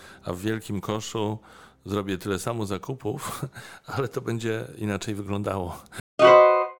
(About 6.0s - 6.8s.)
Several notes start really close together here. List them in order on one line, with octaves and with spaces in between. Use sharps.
D#5 F#4 B4 C5